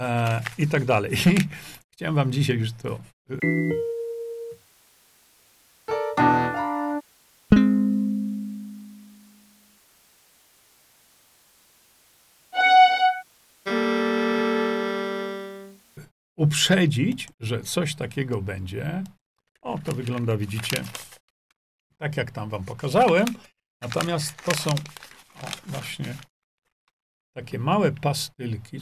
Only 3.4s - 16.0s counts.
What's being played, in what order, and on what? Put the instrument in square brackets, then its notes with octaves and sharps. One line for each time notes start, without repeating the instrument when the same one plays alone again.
[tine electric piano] E3 D4 F#4 B6 C7
A#4
[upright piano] A4 A#4 D5
[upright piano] E2 B2 [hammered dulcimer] D4
[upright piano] F5 A#5 B5
[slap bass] G#3 C4
[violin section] F#5
[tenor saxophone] G3 [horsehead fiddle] A#3 A4